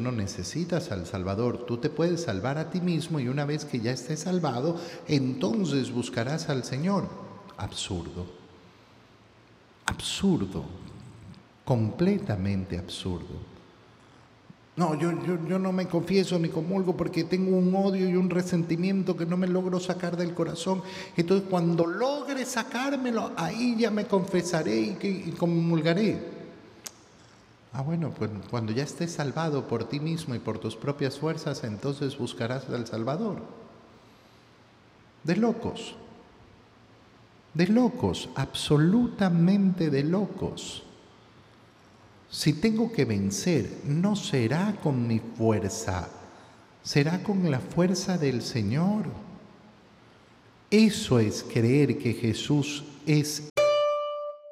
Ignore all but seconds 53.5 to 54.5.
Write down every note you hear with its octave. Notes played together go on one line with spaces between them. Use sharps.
D5